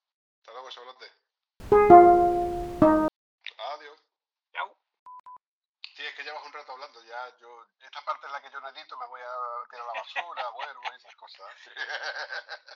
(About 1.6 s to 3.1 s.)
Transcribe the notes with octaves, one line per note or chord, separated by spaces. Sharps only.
G#4
F4
D#4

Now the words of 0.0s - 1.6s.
Hasta luego, chavalote.